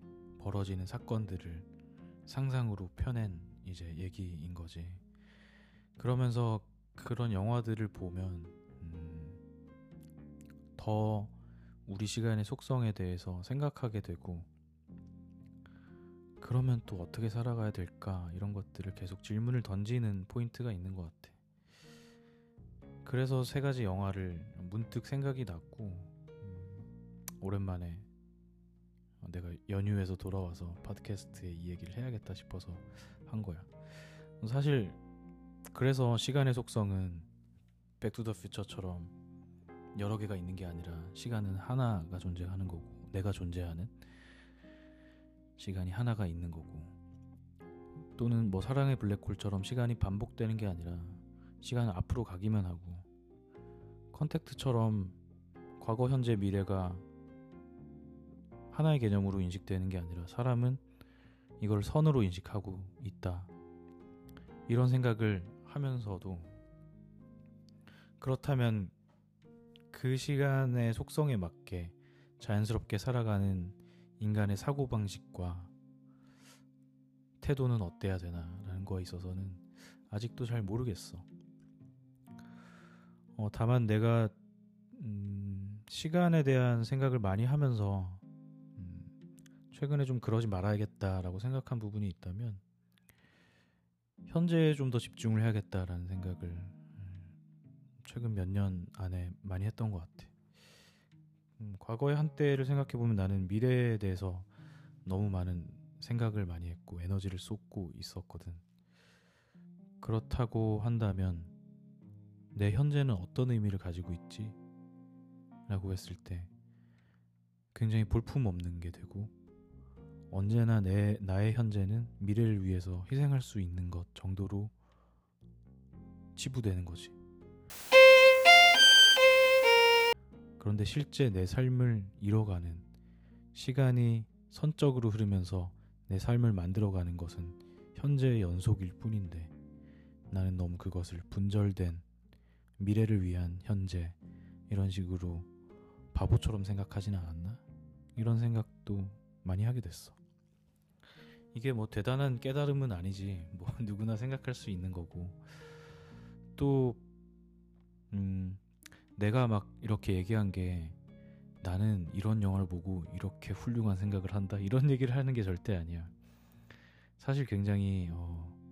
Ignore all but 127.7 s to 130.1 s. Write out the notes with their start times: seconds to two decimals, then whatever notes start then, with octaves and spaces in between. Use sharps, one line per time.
127.92 C5
128.45 F5
128.77 G6
129.19 C5
129.63 A#4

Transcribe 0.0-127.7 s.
벌어지는 사건들을 상상으로 펴낸 이제 얘기인 거지. 그러면서 그런 영화들을 보면 음, 더 우리 시간의 속성에 대해서 생각하게 되고 그러면 또 어떻게 살아가야 될까 이런 것들을 계속 질문을 던지는 포인트가 있는 것 같아. 그래서 세 가지 영화를 문득 생각이 났고 음, 오랜만에 내가 연휴에서 돌아와서 팟캐스트에 이 얘기를 해야겠다 싶어서 한 거야. 사실 그래서 시간의 속성은 백투더퓨처처럼 여러 개가 있는 게 아니라 시간은 하나가 존재하는 거고 내가 존재하는 시간이 하나가 있는 거고 또는 뭐 사랑의 블랙홀처럼 시간이 반복되는 게 아니라 시간은 앞으로 가기만 하고 컨택트처럼 과거 현재 미래가 하나의 개념으로 인식되는 게 아니라 사람은 이걸 선으로 인식하고 있다. 이런 생각을 하면서도 그렇다면 그 시간의 속성에 맞게 자연스럽게 살아가는 인간의 사고방식과 태도는 어때야 되나라는 거에 있어서는 아직도 잘 모르겠어. 어, 다만 내가 음, 시간에 대한 생각을 많이 하면서 음, 최근에 좀 그러지 말아야겠다라고 생각한 부분이 있다면 현재에 좀 더 집중을 해야겠다라는 생각을 최근 몇 년 안에 많이 했던 것 같아. 음, 과거의 한때를 생각해 보면 나는 미래에 대해서 너무 많은 생각을 많이 했고 에너지를 쏟고 있었거든. 그렇다고 한다면 내 현재는 어떤 의미를 가지고 있지? 라고 했을 때 굉장히 볼품 없는 게 되고 언제나 내 나의 현재는 미래를 위해서 희생할 수 있는 것 정도로 치부되는 거지.